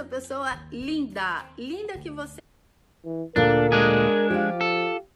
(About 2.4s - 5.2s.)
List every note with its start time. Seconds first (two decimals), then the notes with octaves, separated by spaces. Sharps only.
3.05 E3
3.36 D2 A#2 D4 A4 A#4
3.72 G#3 D4 G#4
4.30 F3 F4 G4
4.61 A4